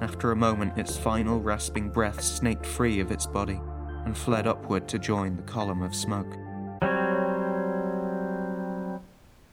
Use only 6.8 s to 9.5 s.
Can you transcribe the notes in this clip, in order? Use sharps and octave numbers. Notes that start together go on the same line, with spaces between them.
F#3 G3 C4 C#5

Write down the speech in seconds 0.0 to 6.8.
After a moment, its final rasping breath snaked free of its body and fled upward to join the column of smoke.